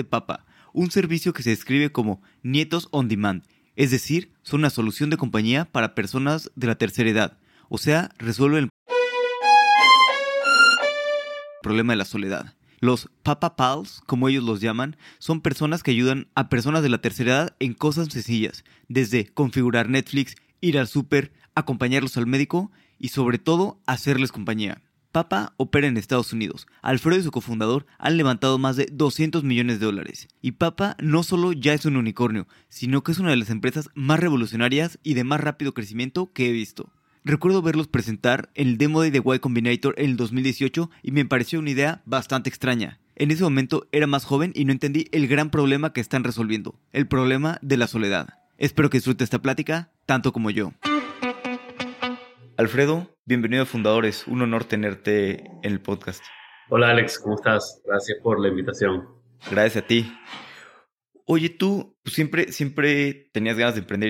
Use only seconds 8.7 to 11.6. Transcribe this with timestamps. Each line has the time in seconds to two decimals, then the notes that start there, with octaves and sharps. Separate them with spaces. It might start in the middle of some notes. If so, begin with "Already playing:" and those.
8.91 B4
9.44 G#5
9.80 C6
10.12 C#5
10.46 F6
10.83 D5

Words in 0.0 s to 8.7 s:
Papa, un servicio que se describe como Nietos on Demand es decir, son una solución de compañía para personas de la tercera edad, o sea, resuelven el